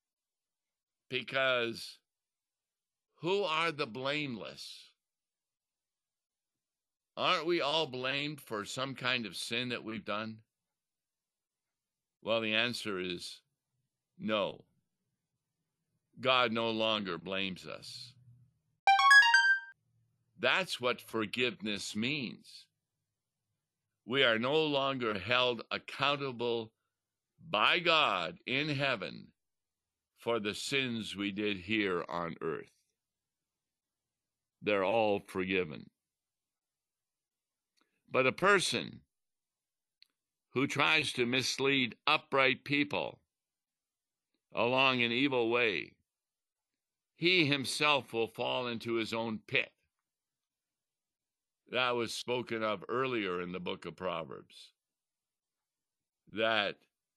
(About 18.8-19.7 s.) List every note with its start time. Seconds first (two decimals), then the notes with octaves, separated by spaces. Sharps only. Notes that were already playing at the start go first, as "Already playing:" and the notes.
18.87 G5
18.99 C#6
19.11 G#6
19.22 A#5
19.34 G6